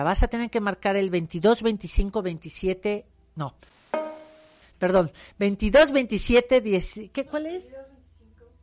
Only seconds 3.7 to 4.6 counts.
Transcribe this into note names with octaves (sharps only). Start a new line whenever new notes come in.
D#4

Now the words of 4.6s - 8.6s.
perdón, 22, 27, 10, ¿qué, cuál es?